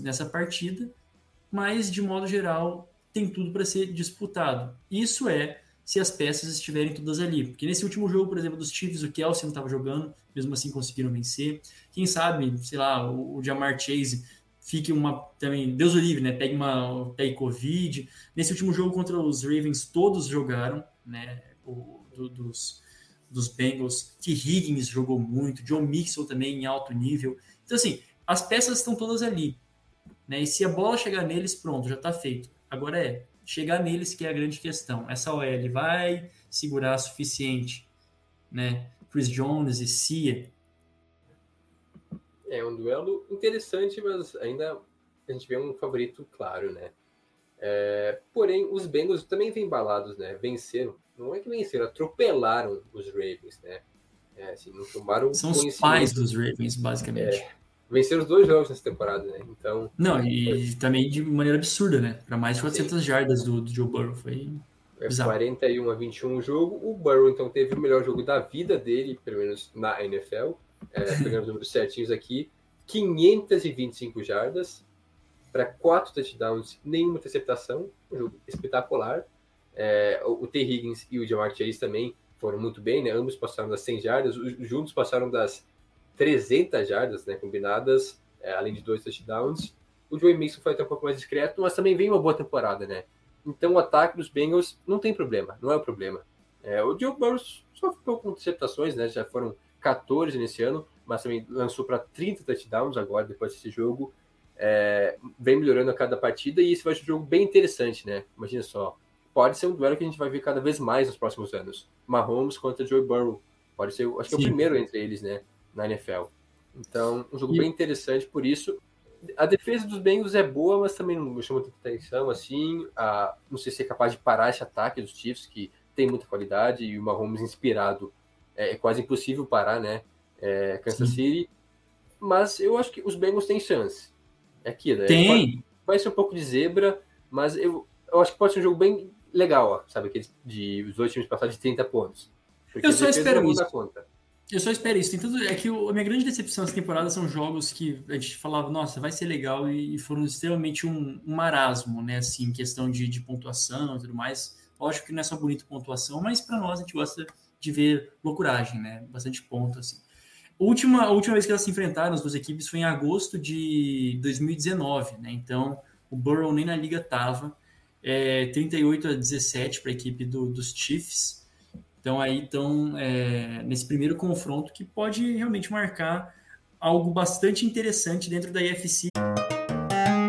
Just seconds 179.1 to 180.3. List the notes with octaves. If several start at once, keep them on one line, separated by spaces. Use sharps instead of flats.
G#2
D#5
D#4
D#2
G3
G#3